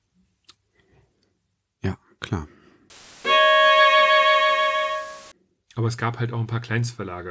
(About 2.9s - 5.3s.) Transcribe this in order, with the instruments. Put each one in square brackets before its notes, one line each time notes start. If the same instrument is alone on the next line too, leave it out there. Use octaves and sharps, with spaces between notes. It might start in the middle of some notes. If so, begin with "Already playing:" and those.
[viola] C#5 D#5